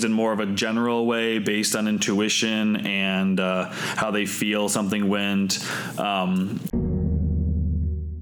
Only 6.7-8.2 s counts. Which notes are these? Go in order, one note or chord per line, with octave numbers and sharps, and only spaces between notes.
G1 D#2 F#3 A#3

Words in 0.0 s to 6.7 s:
in more of a general way based on intuition and uh, how they feel something went. Um,